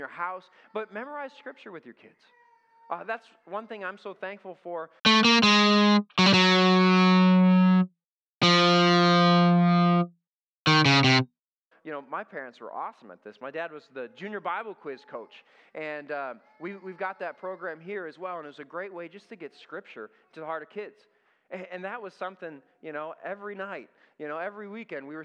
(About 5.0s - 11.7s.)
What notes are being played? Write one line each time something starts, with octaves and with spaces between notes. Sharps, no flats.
A3
A#3
G#3
F#3
G3
F#3
F3
D#3
C#3
C3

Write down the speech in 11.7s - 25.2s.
You know, my parents were awesome at this. My dad was the junior Bible quiz coach, and uh, we, we've got that program here as well. And it was a great way just to get scripture to the heart of kids. And, and that was something, you know, every night, you know, every weekend we were